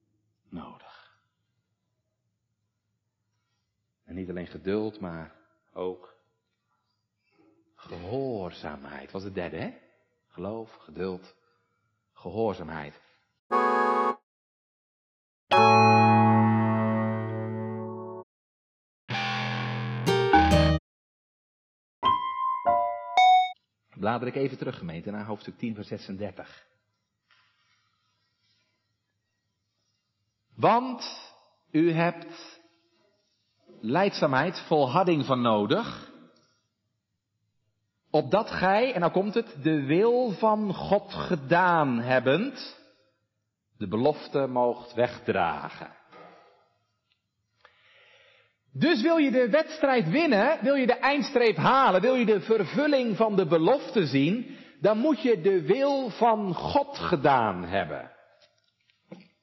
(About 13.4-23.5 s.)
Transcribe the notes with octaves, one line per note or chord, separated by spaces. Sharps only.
A3 B3 F#4 G#4 C#5 G#5
A2 F#3 A3 G#5
B2 G#3 G5
G4 A4 A#4
D#2 F3 G#3 D#4
D#3 D5 D#5
B5 C6 G7
D5 F5 B5
F#5